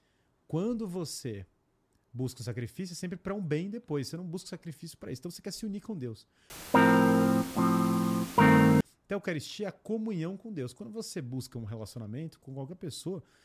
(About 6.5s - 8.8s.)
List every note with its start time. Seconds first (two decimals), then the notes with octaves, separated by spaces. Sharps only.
6.74 A2 F3 C4 A#4
7.56 A2 F3 C4
8.38 G2 D#3 A3 C4 A#4